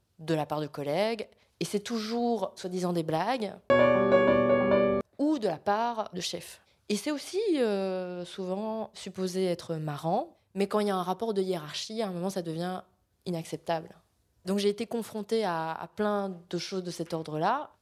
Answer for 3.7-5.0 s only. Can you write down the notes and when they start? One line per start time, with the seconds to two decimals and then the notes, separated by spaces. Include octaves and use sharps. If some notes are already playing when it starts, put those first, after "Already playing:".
Already playing: B2 C#5
3.79 D5
3.95 G3
4.12 C#5
4.27 B2 D5
4.49 C#5
4.60 G3
4.71 D5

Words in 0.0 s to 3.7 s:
De la part de collègues, et c'est toujours soi-disant des blagues,